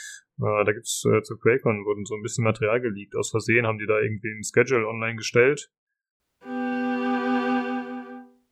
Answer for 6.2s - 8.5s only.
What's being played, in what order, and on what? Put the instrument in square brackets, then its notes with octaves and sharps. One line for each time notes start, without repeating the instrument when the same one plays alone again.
[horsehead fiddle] B3 G4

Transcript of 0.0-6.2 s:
Äh, da gibt's äh, zur QuakeCon wurden so ein bisschen Material geleakt. Aus Versehen haben die da irgendwie ein Schedule online gestellt.